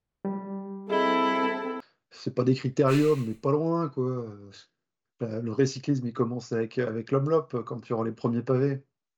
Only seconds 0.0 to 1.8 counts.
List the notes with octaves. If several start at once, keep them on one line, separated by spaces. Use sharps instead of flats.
G3
C4 E4 G#4 A4 D#5 G7